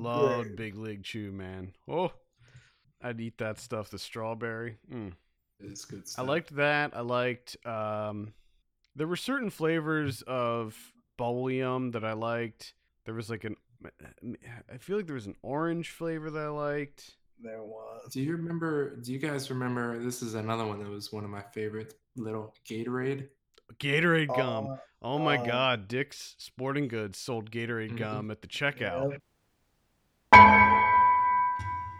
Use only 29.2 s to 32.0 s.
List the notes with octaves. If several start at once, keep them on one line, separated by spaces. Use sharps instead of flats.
B5 G6 C#7